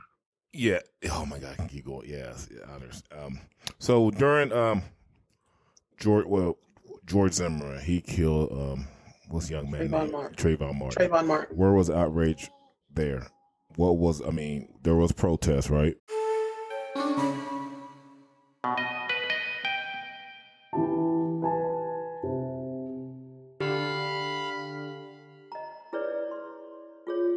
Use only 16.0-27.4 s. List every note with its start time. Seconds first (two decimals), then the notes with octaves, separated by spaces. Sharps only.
16.10 A4
16.70 C#5 G5
16.95 C#4 D4 C#6
17.17 C#3 B5
18.64 B2
18.78 D#5
19.09 B4
19.30 D#5
19.65 G5
20.73 E3 G4 A5
21.42 B4 G#5 A5
22.23 C3
23.60 D3 G4 F5 B5
25.52 D#5 A#5
25.93 E4 G#4 B4 C#5 D5
26.31 C6
27.07 F4 G#4 C#5